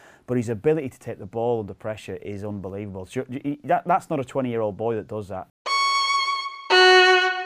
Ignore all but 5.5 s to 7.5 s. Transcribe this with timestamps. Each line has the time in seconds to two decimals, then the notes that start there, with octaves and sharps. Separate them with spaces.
5.67 C#6
6.70 F#4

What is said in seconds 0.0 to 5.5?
But his ability to take the ball under pressure is unbelievable. So, that, that's not a 20 year old boy that does that.